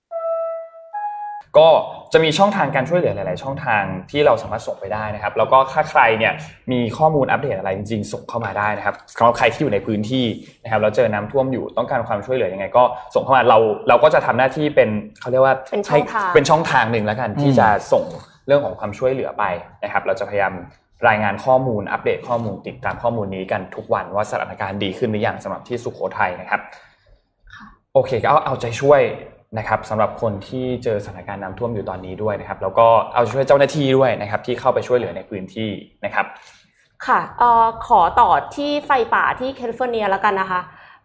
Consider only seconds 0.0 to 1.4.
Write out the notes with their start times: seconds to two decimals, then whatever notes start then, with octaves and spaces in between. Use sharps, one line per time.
0.12 E5
0.94 G#5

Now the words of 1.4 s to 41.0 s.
ก็จะมีช่องทางการช่วยเหลือหลาย ๆ ช่องทางที่เราสามารถส่งไปได้นะครับ แล้วก็ถ้าใครเนี่ยมีข้อมูลอัปเดตอะไรจริง ๆ ส่งเข้ามาได้นะครับสำหรับใครที่อยู่ในพื้นที่นะครับแล้วเจอน้ำท่วมอยู่ต้องการความช่วยเหลือยังไง ก็ส่งเข้ามาเราเราก็จะทำหน้าที่เป็นเขาเรียกว่าเป็นช่องทางให้เป็นช่องทางหนึ่งแล้วกันที่อืมจะส่งเรื่องของความช่วยเหลือไปนะครับ เราจะพยายามรายงานข้อมูลอัปเดตข้อมูลติดตามข้อมูลนี้กันทุกวันว่าสถานการณ์ดีขึ้นหรือยังสำหรับที่สุโขทัยนะครับโอเคก็เอาเอาใจช่วยนะครับสำหรับคนที่เจอสถานการณ์น้ำท่วมอยู่ตอนนี้ด้วยนะครับ แล้วก็เอาใจช่วยเจ้าหน้าที่ด้วยนะครับ ที่เข้าไปช่วยเหลือในพื้นที่นะครับค่ะเอ่อขอต่อที่ไฟป่าที่แคลิฟอร์เนียแล้วกันนะคะเอ่อ